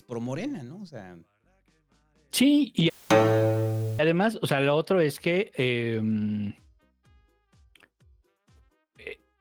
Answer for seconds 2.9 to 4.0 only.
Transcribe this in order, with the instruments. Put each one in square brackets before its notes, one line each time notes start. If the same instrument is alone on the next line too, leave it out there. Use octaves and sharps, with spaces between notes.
[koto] A2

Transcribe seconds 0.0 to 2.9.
pro Morena, ¿no? O sea, Sí, y